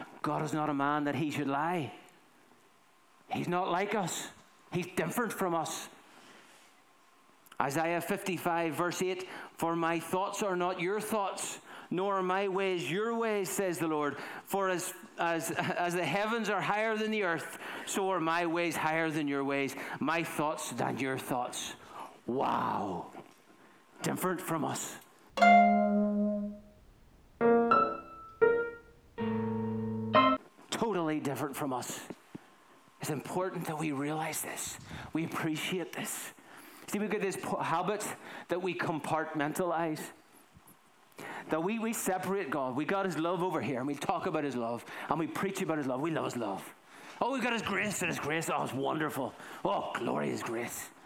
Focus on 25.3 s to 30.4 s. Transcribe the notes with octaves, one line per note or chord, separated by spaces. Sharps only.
G#3 C#5 F5
A#3
E6
A#4
A2 A3 A#4
C4 D#5 C6 E6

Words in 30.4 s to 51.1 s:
Totally different from us. It's important that we realize this. We appreciate this. See, we get this habit that we compartmentalize. That we, we separate God. We got His love over here, and we talk about His love, and we preach about His love. We love His love. Oh, we've got His grace and His grace. Oh, it's wonderful. Oh, glory His grace.